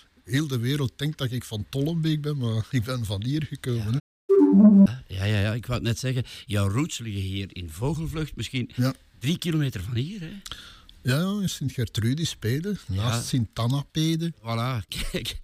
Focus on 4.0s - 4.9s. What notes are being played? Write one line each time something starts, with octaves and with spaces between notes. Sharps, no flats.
G4
D4
G3
A3
G3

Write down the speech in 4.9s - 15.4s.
hè. Ja, ja, ja, ik wou net zeggen. Jouw roots liggen hier in Vogelvlucht, misschien Ja. drie kilometer van hier, hè. Ja, in Sint-Gertrudis Pede, naast Ja. Sint-Anna-Pede Voilà, kijk.